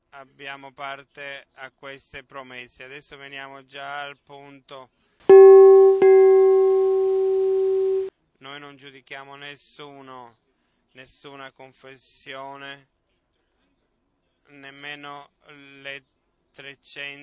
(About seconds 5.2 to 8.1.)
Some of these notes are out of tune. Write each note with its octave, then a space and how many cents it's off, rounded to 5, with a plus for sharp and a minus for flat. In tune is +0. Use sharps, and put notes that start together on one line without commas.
G4 -25
G4 -40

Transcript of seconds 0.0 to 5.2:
abbiamo parte a queste promesse. Adesso veniamo già al punto,